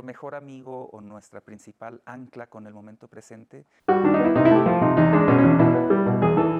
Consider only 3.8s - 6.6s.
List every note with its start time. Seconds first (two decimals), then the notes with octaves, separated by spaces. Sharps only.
3.88 G3 F#4
4.04 D#3 D4
4.14 D#4
4.19 B3
4.25 E4
4.35 C3 D#4
4.45 E4
4.51 A3 G4
4.66 F3 F4
4.81 C3 D#4
4.97 E2 D#4
5.13 G#3 D4
5.28 B2 C#4
5.38 E2 C#4
5.49 D4
5.59 B2 E4
5.75 B3
5.90 G3
6.06 B2
6.21 E2 G#4
6.37 E3 A4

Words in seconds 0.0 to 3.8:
mejor amigo o nuestra principal ancla con el momento presente